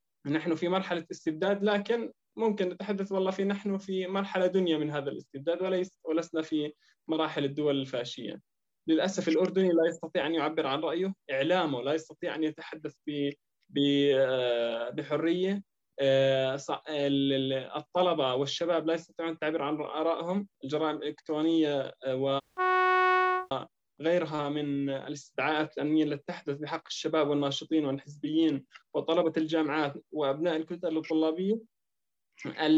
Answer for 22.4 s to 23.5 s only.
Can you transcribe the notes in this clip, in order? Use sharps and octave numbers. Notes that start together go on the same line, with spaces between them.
F#4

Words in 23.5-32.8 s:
وغيرها من الاستدعاءات الأمنية التي تحدث بحق الشباب والناشطين والحزبيين وطلبة الجامعات وأبناء الكتل الطلابية.